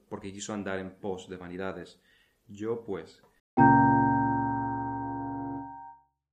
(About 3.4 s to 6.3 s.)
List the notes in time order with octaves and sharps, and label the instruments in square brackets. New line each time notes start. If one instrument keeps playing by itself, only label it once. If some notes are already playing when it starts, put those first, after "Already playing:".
[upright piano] C#2 A#2 C#3 [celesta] G5 A#5 G6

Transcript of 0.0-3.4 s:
porque quiso andar en pos de vanidades. Yo, pues,